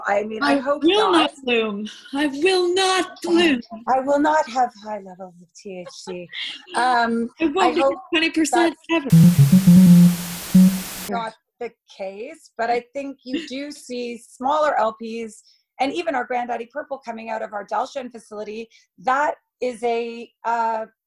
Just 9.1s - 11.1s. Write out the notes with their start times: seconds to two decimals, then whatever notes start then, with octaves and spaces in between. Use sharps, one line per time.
9.12 E3
9.23 F3
9.38 C#3
9.52 F#3
9.67 F3
9.76 F#3
9.86 F3
10.54 F#3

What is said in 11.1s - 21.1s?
not the case but i think you do see smaller lps and even our granddaddy purple coming out of our Delshen facility, that is a uh,